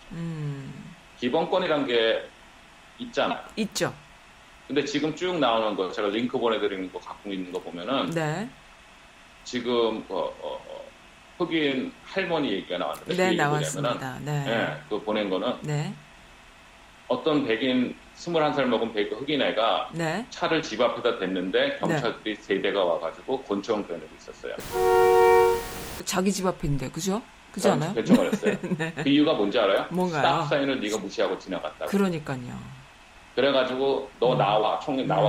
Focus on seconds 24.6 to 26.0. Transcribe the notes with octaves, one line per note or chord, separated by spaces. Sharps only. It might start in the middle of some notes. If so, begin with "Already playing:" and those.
F#4 A#4